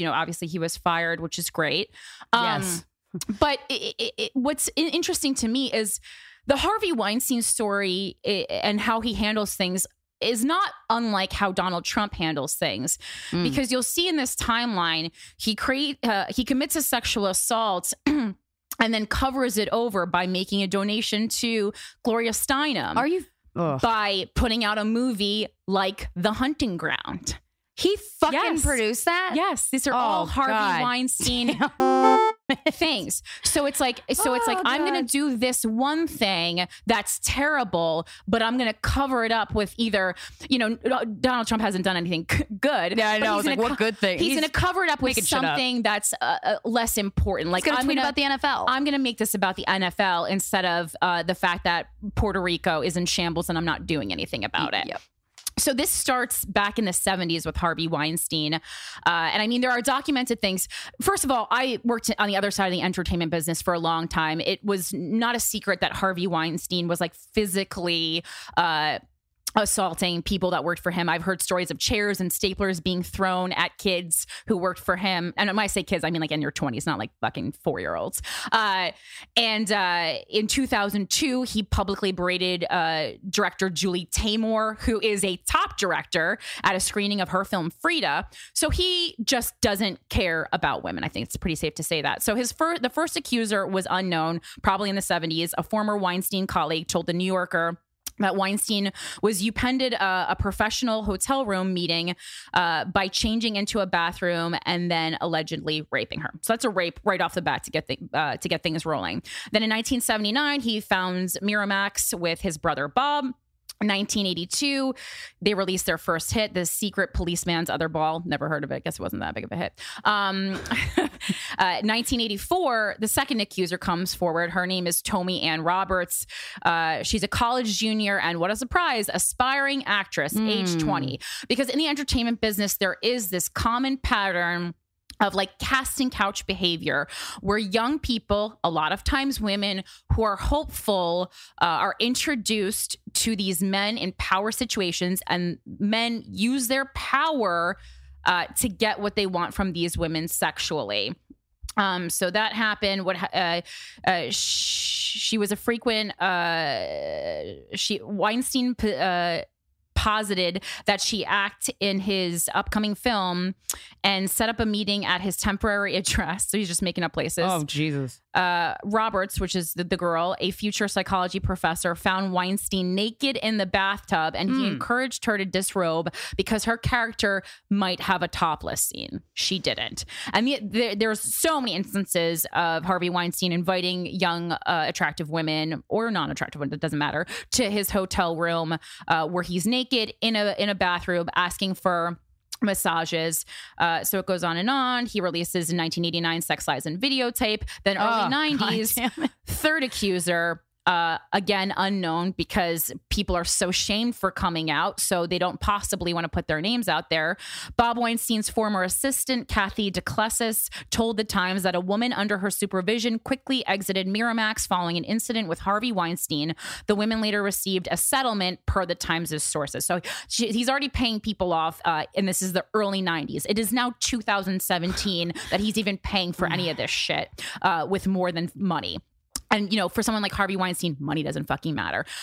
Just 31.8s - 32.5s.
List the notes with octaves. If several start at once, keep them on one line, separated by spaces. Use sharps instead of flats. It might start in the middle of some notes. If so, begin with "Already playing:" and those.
Already playing: C4 F#4
A4